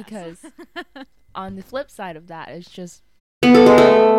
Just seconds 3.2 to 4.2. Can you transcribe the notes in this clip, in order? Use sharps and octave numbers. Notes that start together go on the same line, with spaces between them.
B3
A4
G#3
A3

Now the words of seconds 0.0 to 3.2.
because on the flip side of that, it's just.